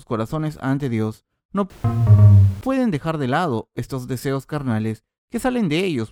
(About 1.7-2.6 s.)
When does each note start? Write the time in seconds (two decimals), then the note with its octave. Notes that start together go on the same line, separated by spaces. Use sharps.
1.84 A#2
2.07 G#2
2.19 G#2
2.29 G2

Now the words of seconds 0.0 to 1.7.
corazones ante Dios no